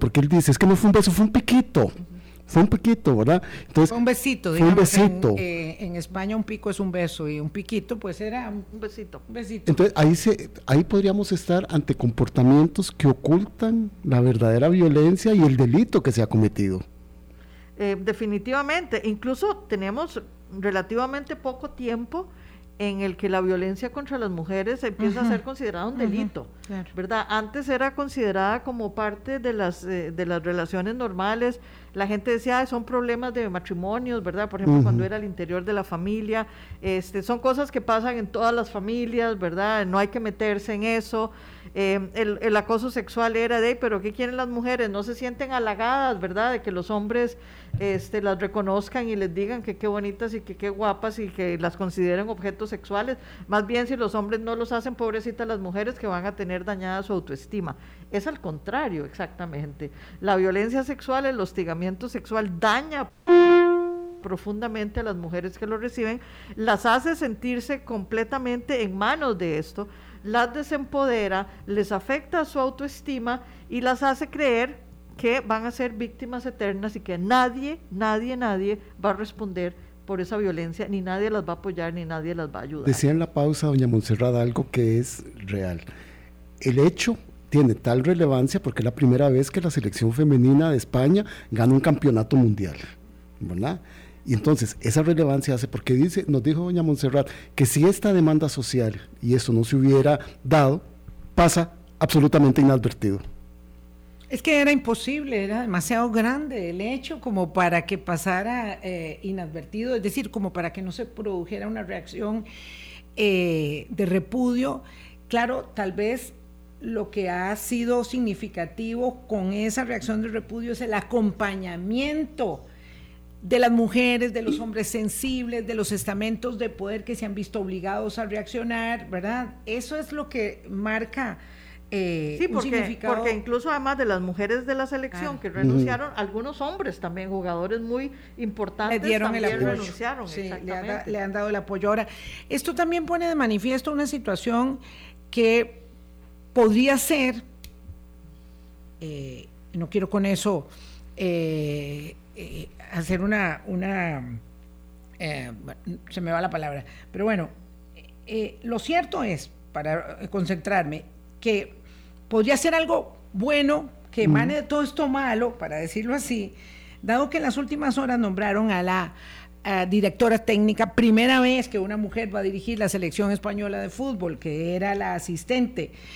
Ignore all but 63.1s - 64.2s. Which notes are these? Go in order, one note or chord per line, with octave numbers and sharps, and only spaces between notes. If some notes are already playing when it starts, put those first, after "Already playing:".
F4